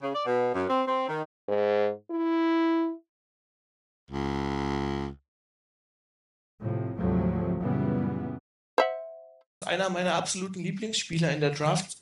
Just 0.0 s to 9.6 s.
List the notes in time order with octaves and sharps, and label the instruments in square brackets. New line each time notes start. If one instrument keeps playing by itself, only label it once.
[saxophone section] C#3
D5
B2
F#2
C4
C4
D#3
[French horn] G#2
E4
[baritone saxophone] C#2
[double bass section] A2 C3 F3
D2 G#2 C3 F3 F#3 A3
F#2 A#2 C#3 E3 G3 B3
[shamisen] C5 E5 F#5